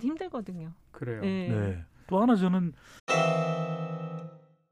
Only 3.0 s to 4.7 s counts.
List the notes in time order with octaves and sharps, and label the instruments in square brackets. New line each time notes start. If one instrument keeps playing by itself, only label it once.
[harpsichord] D#3 E3 C4 F#4 E5 F5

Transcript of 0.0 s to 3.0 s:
힘들거든요. 그래요. 네. 네. 또 하나 저는